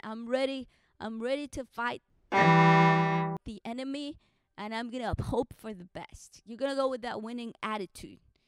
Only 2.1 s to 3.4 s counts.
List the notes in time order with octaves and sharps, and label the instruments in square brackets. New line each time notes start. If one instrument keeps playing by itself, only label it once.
[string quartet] E3 G3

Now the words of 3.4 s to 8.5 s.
the enemy and I'm going to hope for the best." You're going to go with that winning attitude.